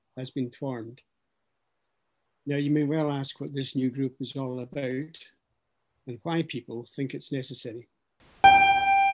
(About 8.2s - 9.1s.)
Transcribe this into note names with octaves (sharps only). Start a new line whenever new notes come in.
G5